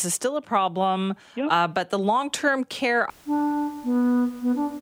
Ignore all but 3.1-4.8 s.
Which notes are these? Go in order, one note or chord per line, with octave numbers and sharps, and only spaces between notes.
D4
B3
B3
D4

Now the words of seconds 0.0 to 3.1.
is still a problem, yeah. uh, but the long term care